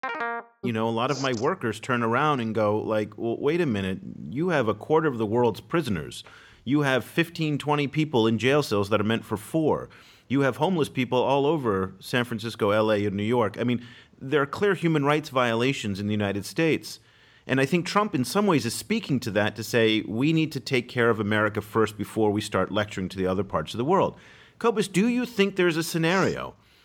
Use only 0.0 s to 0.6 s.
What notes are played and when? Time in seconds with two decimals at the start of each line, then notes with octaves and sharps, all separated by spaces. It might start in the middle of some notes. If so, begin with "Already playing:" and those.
0.03 C4
0.09 A#4
0.15 D#4
0.20 A#3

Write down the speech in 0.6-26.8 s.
you know, a lot of my workers turn around and go like, "Well, wait a minute, you have a quarter of the world's prisoners you have 15, 20 people in jail cells that are meant for four. You have homeless people all over San Francisco, LA, and New York. I mean, there are clear human rights violations in the United States. And I think Trump, in some ways, is speaking to that to say we need to take care of America first before we start lecturing to the other parts of the world. Cobus, do you think there's a scenario